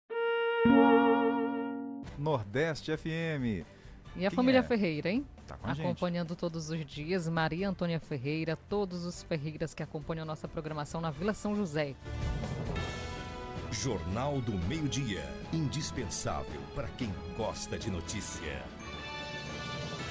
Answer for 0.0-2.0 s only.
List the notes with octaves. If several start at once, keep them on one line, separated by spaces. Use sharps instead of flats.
A#4
A#3 C#4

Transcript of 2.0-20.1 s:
Nordeste FM. E a Quem família é? Ferreira, hein? Tá com a gente. Acompanhando todos os dias. Maria Antônia Ferreira, todos os Ferreiras que acompanham a nossa programação na Vila São José. Jornal do Meio-Dia. Indispensável para quem gosta de notícia.